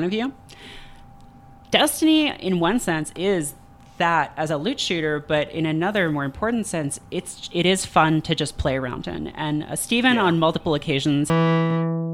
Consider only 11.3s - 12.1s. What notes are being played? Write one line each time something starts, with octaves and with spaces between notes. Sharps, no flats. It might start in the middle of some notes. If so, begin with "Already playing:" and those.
Already playing: E3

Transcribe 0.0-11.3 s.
of you. Destiny, in one sense, is that as a loot shooter, but in another more important sense, it's it is fun to just play around in. And uh, Steven Yeah. on multiple occasions